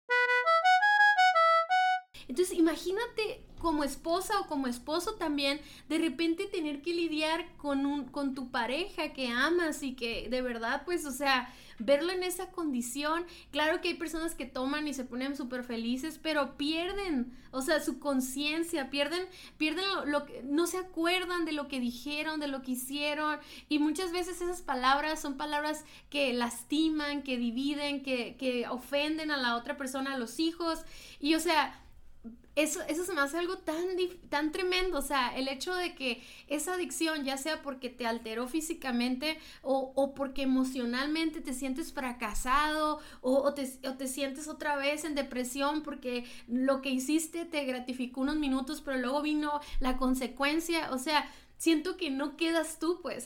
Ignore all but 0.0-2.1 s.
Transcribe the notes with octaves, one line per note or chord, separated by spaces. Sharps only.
B4
B4
E5
F#5
G#5
G#5
F#5
E5
F#5